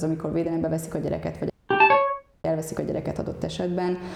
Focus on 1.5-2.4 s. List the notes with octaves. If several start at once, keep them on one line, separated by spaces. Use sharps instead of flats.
G4
A5
C#5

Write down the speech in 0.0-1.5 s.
amikor védelembe veszik a gyereket, vagy